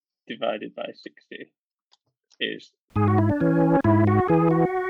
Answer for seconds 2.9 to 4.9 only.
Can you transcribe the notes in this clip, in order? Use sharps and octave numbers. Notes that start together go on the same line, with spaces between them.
G#2 G#4
F#4
E4
D4
E3 C#4
G#2 E4
F#4
E3 G#4
F#4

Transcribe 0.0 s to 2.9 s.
divided by 60 is